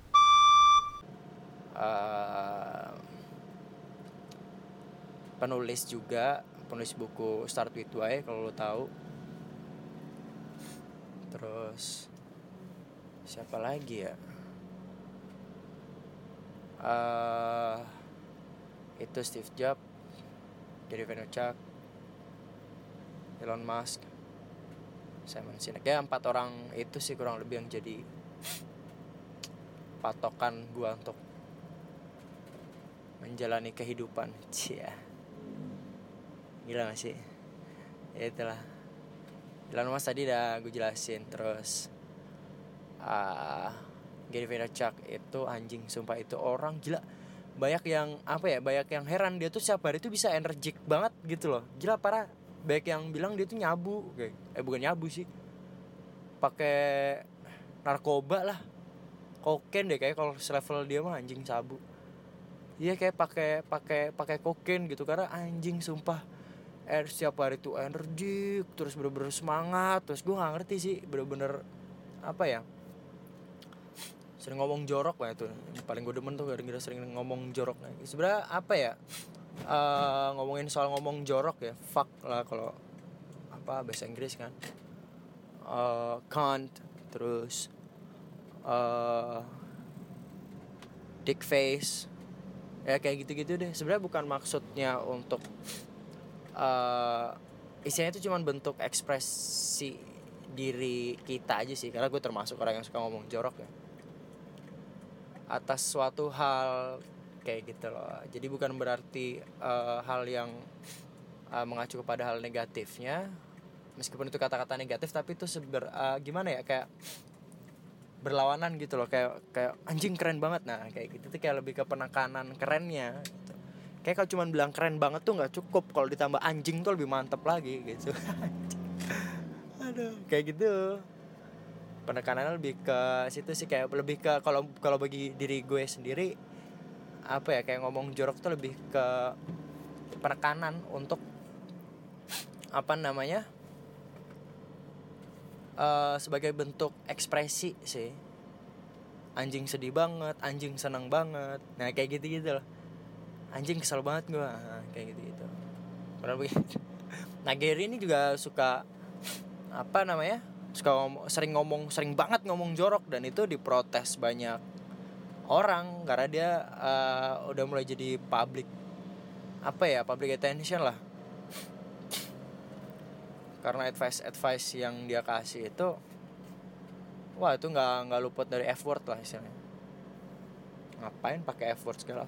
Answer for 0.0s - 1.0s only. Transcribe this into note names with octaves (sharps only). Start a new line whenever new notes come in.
D6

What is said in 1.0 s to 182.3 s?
Uh, penulis juga penulis buku Start with Why kalau lo tahu terus siapa lagi ya? Uh, itu Steve Jobs Gary Vaynerchuk Elon Musk Simon Sinek. Ya empat orang itu sih kurang lebih yang jadi patokan gua untuk menjalani kehidupan. Cia gila gak sih? Ya itulah Elon Musk tadi udah gue jelasin terus uh, Gary Vaynerchuk itu anjing sumpah itu orang gila. Banyak yang apa ya banyak yang heran dia tuh siapa hari itu bisa energik banget gitu loh. Gila parah. Banyak yang bilang dia tuh nyabu kayak eh bukan nyabu sih. Pakai narkoba lah. Koken deh kayak kalau level dia mah anjing sabu. Iya kayak pakai pakai pakai koken gitu. Karena anjing sumpah er setiap hari tuh energik terus bener-bener semangat terus gue nggak ngerti sih bener-bener apa ya? Sering ngomong jorok lah itu paling gue demen tuh gara-gara sering ngomong jorok. Nah, sebenarnya apa ya uh, ngomongin soal ngomong jorok ya fuck lah kalau apa bahasa Inggris kan. Uh, cunt terus uh, dick face ya kayak gitu-gitu deh. Sebenarnya bukan maksudnya untuk uh, isinya itu cuma bentuk ekspresi diri kita aja sih karena gue termasuk orang yang suka ngomong jorok ya. Atas suatu hal kayak gitu loh. Jadi bukan berarti uh, hal yang uh, mengacu kepada hal negatifnya meskipun itu kata-kata negatif tapi itu seber uh, gimana ya kayak berlawanan gitu loh. Kayak kayak anjing keren banget. Nah kayak gitu tuh kayak lebih ke penekanan kerennya. Kayak kalau cuma bilang keren banget tuh nggak cukup. Kalau ditambah anjing tuh lebih mantep lagi gitu. Aduh kayak gitu. Penekanannya lebih ke situ sih kayak lebih ke kalau kalau bagi diri gue sendiri apa ya kayak ngomong jorok tuh lebih ke penekanan untuk apa namanya uh, sebagai bentuk ekspresi sih. Anjing sedih banget anjing senang banget. Nah kayak gitu gitu loh anjing kesel banget gue nah, kayak gitu gitu begitu. Nah Gary ini juga suka apa namanya suka ngomong, sering ngomong sering banget ngomong jorok dan itu diprotes banyak orang karena dia uh, udah mulai jadi public apa ya public attention lah. Karena advice advice yang dia kasih itu wah itu nggak nggak luput dari effort lah istilahnya ngapain pakai effort segala.